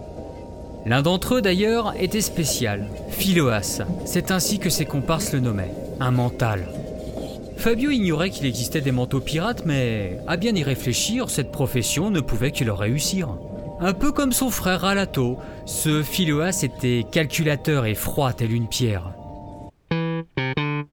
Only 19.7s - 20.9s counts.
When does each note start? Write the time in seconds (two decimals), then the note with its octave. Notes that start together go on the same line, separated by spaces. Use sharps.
19.91 E3
20.37 C3
20.57 D3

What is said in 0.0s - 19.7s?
L'un d'entre eux d'ailleurs était spécial, Philoas. C'est ainsi que ses comparses le nommaient. Un mental. Fabio ignorait qu'il existait des manteaux pirates, mais à bien y réfléchir, cette profession ne pouvait que leur réussir. Un peu comme son frère Alato, ce Philoas était calculateur et froid tel une pierre.